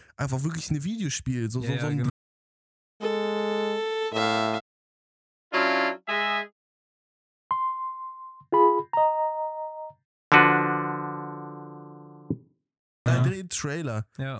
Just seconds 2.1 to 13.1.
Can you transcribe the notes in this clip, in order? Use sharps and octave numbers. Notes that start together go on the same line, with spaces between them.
G#3 A4
A2 E5 F5
F#3 C#4 D4 E4 F4
G#3 G#4 E5
C6
F4 G#4 B5
D#5 A#5
D3 F3 D4 F#4 B4